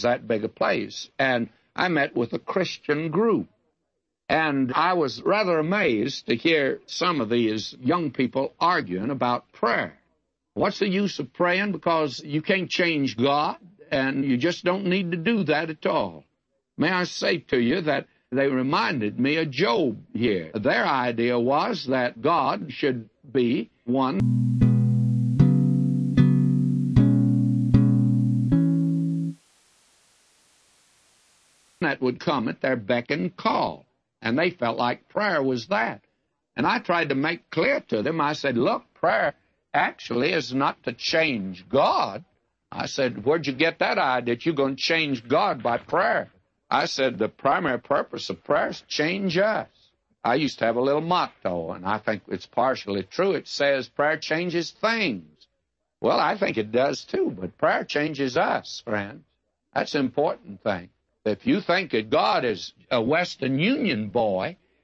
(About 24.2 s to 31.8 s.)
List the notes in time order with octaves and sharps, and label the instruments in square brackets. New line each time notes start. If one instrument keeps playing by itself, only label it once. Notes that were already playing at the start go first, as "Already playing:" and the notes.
Already playing: [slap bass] B2 G#3 B3
B2 G#3 B3
C#3 F#3 B3
C#3 F#3 B3
B2 G#3 C#4
B2 G#3 C#4
E3 C#4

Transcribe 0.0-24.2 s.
that big a place. And I met with a Christian group. And I was rather amazed to hear some of these young people arguing about prayer. What's the use of praying? Because you can't change God, and you just don't need to do that at all. May I say to you that they reminded me of Job here. Their idea was that God should be one